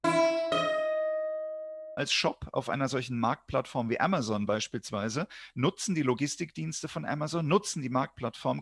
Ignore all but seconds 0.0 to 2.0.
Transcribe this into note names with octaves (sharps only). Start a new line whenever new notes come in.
E4
D#5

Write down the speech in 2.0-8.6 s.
als Shop auf einer solchen Marktplattform wie Amazon beispielsweise, nutzen die Logistikdienste von Amazon, nutzen die Marktplattform,